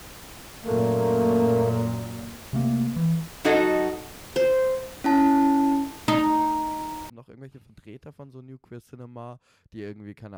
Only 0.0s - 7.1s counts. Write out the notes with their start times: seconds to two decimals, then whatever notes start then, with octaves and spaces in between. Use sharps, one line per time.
0.64 F#2 A#2 A3 A#3
2.53 C3 A3 A#3
2.96 E3
3.44 F#3 D#4 F#4 A4 D#5
4.36 C5
5.04 C#4 E4 A5
6.08 D#4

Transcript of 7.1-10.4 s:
noch irgendwelche Vertreter von so New Queer Cinema, die irgendwie, keine